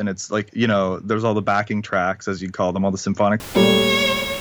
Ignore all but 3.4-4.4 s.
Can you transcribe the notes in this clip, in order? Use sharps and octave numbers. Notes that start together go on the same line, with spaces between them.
A#2 G3 A3 C#5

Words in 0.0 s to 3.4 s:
and it's like you know there's all the backing tracks as you call them all the symphonic